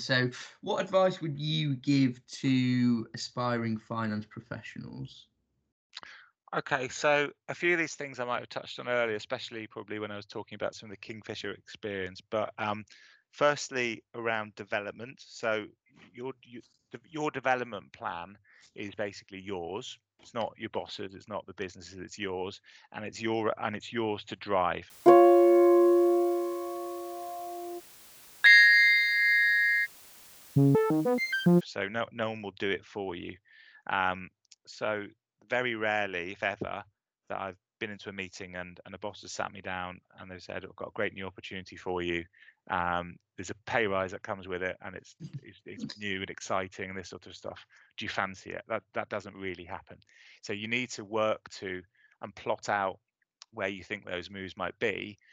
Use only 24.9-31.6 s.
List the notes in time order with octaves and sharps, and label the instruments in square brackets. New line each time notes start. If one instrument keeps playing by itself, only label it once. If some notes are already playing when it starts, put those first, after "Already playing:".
[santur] F4 C#5
[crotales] G#6 A#6 C7
[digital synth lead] C#3
A4
D#3
B3
C7
G6
F3